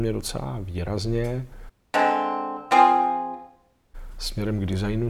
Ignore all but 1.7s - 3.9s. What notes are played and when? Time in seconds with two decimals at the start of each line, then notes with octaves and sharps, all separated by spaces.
1.94 D3 G#3 C4
2.71 F3 C4 F4 G#4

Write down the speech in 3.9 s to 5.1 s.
směrem k designu